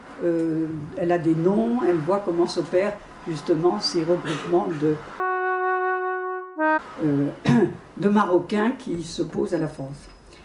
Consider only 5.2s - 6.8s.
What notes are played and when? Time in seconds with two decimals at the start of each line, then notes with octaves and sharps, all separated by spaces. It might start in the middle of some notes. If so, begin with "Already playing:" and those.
Already playing: F#4
6.56 D#4